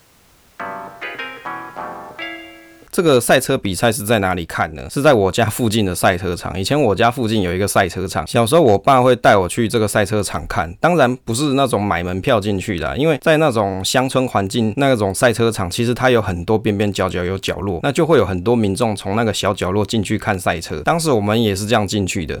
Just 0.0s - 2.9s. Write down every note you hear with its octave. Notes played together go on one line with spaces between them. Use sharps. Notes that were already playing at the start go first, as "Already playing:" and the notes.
G2 C3 F#3 G3 B3
D#4 F4 G4 G#4 B4 C#5
C4 A#4 G#5
B2 E3 C#4
F2 B2 E3 G3 A3
E4 C#5 F5